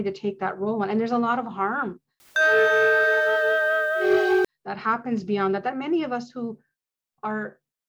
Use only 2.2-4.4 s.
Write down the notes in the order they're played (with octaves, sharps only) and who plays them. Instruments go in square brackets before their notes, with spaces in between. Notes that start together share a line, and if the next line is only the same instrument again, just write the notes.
[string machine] A4 [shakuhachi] D#5 [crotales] G6
[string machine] F#4 G#4 G5